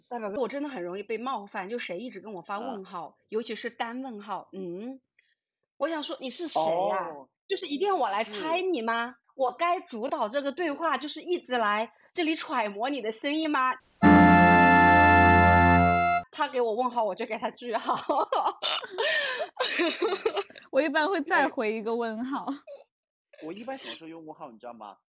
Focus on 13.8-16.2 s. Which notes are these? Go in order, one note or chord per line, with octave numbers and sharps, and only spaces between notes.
F2 F#3 G#3 D4 F5 A5 E6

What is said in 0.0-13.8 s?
代表哥，我真的很容易被冒犯，就谁一直跟我发问号，尤其是单问号，嗯。我想说你是谁呀？就是一定要我来猜你吗？我该主导这个对话，就是一直来这里揣摩你的心意吗？